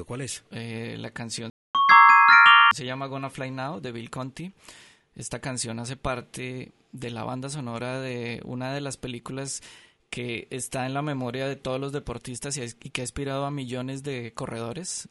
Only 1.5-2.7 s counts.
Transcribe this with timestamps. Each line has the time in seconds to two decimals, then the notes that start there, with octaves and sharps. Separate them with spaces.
1.75 C#6
1.89 A#5 C#6 D6 E6 G#6 C7
2.09 G#6 D#7
2.28 F6 A6 A#6 D7
2.46 D6 A#6 F7 G7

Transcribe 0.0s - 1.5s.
¿Cuál es? Eh, la canción